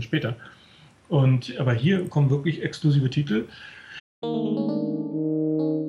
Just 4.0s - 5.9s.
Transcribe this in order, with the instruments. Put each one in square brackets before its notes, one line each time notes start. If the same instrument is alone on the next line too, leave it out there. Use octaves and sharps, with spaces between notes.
[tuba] D#3 [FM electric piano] A#3
[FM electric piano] A3
G#3
C#4
D4
[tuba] D#3
[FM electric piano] C#4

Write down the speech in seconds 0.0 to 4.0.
später. Und aber hier kommen wirklich exklusive Titel.